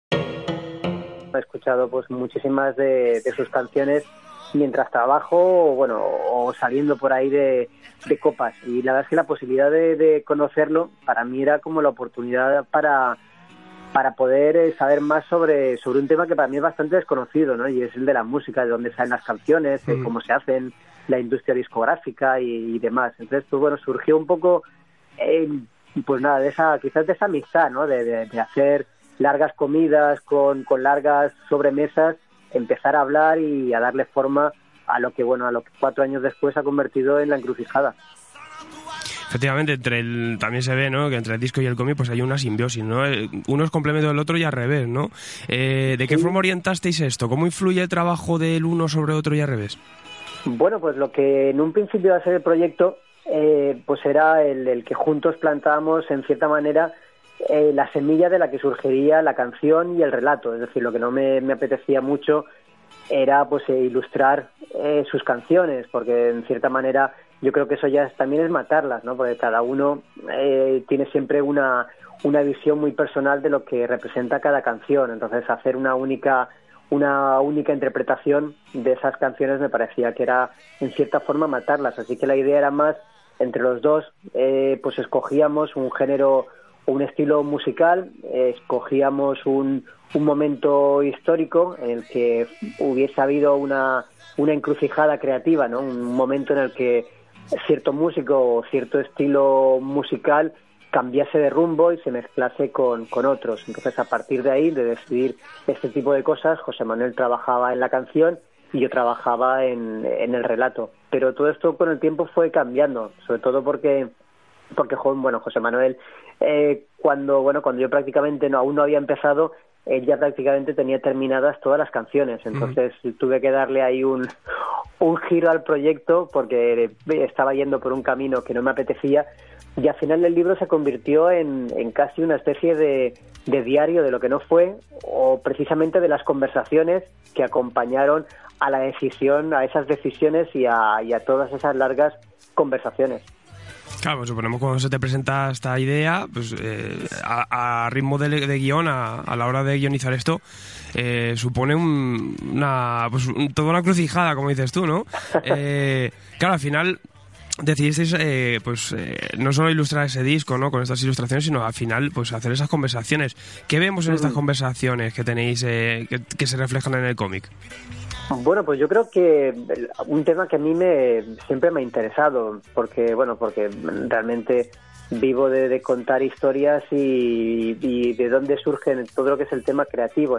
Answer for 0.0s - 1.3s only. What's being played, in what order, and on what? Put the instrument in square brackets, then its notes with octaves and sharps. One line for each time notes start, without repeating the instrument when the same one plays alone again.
[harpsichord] E2 A#4 C#5
E3
F2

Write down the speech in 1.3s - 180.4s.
He escuchado pues muchísimas de, de sus canciones mientras trabajo bueno, o saliendo por ahí de, copas. Y la verdad es que la posibilidad de, conocerlo para mí era como la oportunidad para, para poder eh, saber más sobre, sobre un tema que para mí es bastante desconocido, ¿no? Y es el de la música, de dónde salen las canciones, mm. cómo se hacen, la industria discográfica y, demás. Entonces, pues bueno, surgió un poco, pues nada, de esa, quizás de esa amistad, ¿no? De, de hacer largas comidas con, con largas sobremesas empezar a hablar y a darle forma a lo que, bueno, a lo que cuatro años después ha convertido en la encrucijada. Efectivamente, entre el, también se ve ¿no? que entre el disco y el cómic pues hay una simbiosis, ¿no? Eh, uno es complemento del otro y al revés, ¿no? Eh, ¿De qué forma orientasteis esto? ¿Cómo influye el trabajo del uno sobre otro y al revés? Bueno, pues lo que en un principio iba a ser el proyecto, eh, pues era el, el, que juntos plantábamos en cierta manera eh, la semilla de la que surgiría la canción y el relato. Es decir, lo que no me, apetecía mucho era pues eh, ilustrar eh, sus canciones, porque en cierta manera yo creo que eso ya también es matarlas, ¿no? Porque cada uno tiene siempre una, una visión muy personal de lo que representa cada canción. Entonces hacer una única una única interpretación de esas canciones me parecía que era en cierta forma matarlas. Así que la idea era más entre los dos, pues escogíamos un género un estilo musical, escogíamos un, un momento histórico en el que hubiese habido una, una encrucijada creativa, ¿no? un momento en el que cierto músico o cierto estilo musical cambiase de rumbo y se mezclase con, con, otros. Entonces, a partir de ahí, de decidir este tipo de cosas, José Manuel trabajaba en la canción y yo trabajaba en, en el relato. Pero todo esto con el tiempo fue cambiando, sobre todo porque porque bueno José Manuel eh, cuando bueno cuando yo prácticamente no aún no había empezado él ya prácticamente tenía terminadas todas las canciones. Entonces tuve que darle ahí un un giro al proyecto porque estaba yendo por un camino que no me apetecía. Y al final el libro se convirtió en, en casi una especie de, de diario de lo que no fue o precisamente de las conversaciones que acompañaron a la decisión, a esas decisiones y a, y a todas esas largas conversaciones. Claro, pues suponemos cuando se te presenta esta idea, pues eh, a, ritmo de, guion, a, la hora de guionizar esto, eh, supone una, pues, toda una crucijada, como dices tú, ¿no? Eh, claro, al final decidisteis pues no solo ilustrar ese disco no con estas ilustraciones sino al final pues hacer esas conversaciones ¿qué vemos en estas mm. conversaciones que tenéis que, se reflejan en el cómic? Bueno, pues yo creo que un tema que a mí me siempre me ha interesado, porque bueno, porque realmente vivo de, contar historias y, de dónde surgen todo lo que es el tema creativo,